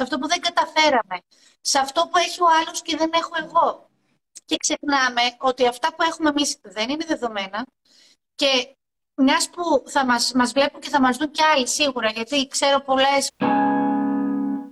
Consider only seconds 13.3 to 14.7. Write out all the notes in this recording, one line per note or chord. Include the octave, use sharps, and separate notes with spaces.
G#3 B3 C#4 B4 G#5 A5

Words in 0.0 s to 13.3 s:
αυτό που δεν καταφέραμε, σε αυτό που έχει ο άλλος και δεν έχω εγώ. Και ξεχνάμε ότι αυτά που έχουμε εμείς δεν είναι δεδομένα και μιας που θα μας, μας βλέπουν και θα μας δουν κι άλλοι σίγουρα, γιατί ξέρω πολλές,